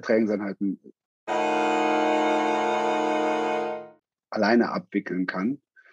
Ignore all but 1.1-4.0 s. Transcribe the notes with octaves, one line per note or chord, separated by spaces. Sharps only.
A2 D#3 D#4 F4 F#5